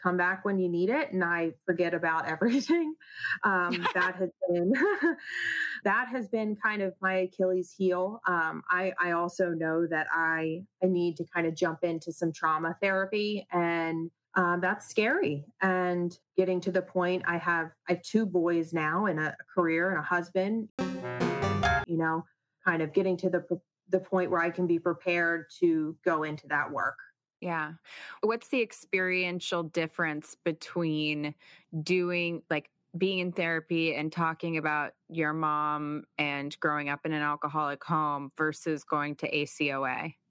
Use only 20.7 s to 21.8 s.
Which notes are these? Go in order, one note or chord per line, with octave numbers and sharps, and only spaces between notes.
F#3 C4
B2
C#3 F3 A#3 B3
G2 D#3 G3 G4 D5
D#2 C3 F5 G#5